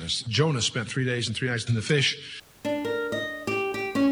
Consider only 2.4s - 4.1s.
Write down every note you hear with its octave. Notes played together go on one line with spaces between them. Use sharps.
D4
A#4
D#5
G4
G4
C#4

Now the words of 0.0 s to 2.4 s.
As Jonah spent three days and three nights in the fish,